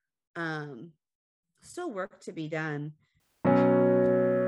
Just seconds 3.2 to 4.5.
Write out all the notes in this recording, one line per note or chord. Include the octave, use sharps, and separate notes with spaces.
B2 F#3 C#4